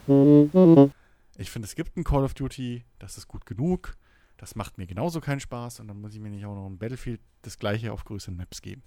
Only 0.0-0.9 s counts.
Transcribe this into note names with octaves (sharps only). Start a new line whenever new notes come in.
C#3
D3
F#3
E3
C#3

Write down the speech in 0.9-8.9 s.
ich finde, es gibt ein Call of Duty, das ist gut genug. Das macht mir genauso keinen Spaß und dann muss ich mir nicht auch noch ein Battlefield das gleiche auf größeren Maps geben.